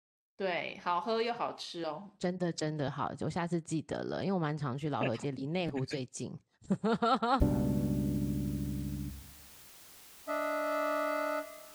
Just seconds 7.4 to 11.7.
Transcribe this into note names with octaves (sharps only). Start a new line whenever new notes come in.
C#2 G2 B2 D4
D4 D#5 E5